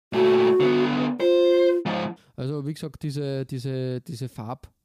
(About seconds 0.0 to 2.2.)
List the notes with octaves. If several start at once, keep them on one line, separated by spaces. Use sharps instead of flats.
A#2 A3 F#4
D3 B3
F4 C5
G#2 F3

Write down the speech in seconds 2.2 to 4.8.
Also wie gesagt, diese, diese, diese Farb,